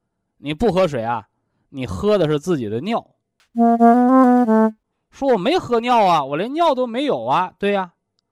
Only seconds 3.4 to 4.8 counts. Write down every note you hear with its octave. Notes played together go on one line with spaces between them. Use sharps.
A#3
A#3
B3
C4
B3
A3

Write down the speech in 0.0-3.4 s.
你不喝水啊？你喝的是自己的尿。